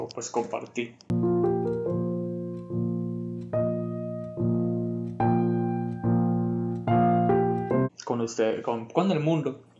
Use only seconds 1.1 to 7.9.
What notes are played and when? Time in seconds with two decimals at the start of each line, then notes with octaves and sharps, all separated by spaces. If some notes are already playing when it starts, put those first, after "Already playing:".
Already playing: A#2 F3
1.23 F4
1.44 G4
1.65 A#4
1.86 A#2 F3 C5
2.70 A#2 F3
3.53 A#2 F3 D#5
4.37 A#2 F3
5.20 A#2 F3 G5
6.04 A#2 F3
6.87 A#2 F3 F5
7.29 G4
7.71 C3 G3 C5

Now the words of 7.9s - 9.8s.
con usted, con, con el mundo,